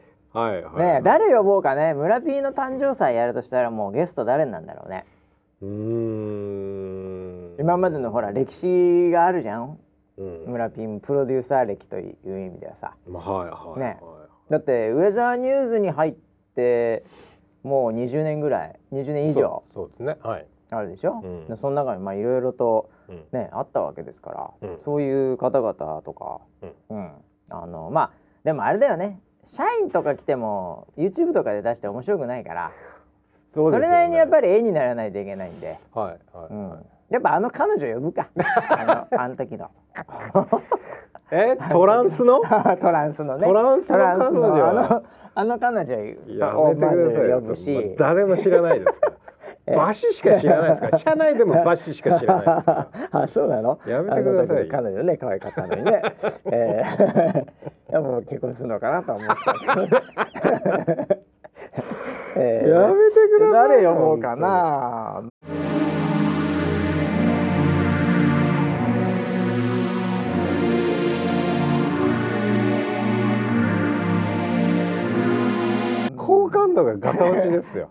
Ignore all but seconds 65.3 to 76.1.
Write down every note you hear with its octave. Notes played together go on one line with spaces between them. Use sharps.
F2 D#3 G#3 D4
F#2 D3 F3 A#3 D4
A#2 F#3 B3
F#2 D3 F3 A#3 F4
A#2 G#3 D4 F#4
G#2 F3 A#3 D4
A#2 G#3 B3 F4